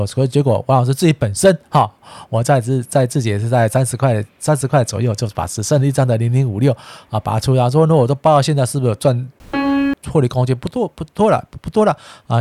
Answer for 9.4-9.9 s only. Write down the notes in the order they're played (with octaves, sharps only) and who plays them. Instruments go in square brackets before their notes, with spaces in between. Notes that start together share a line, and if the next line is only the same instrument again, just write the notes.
[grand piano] C#4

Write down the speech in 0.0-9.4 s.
所以结果王老师自己本身哈，我在自在自己也是在三十块三十块左右，就是把只剩一张的零零五六啊拔出来，说那我都报到现在是不是有赚？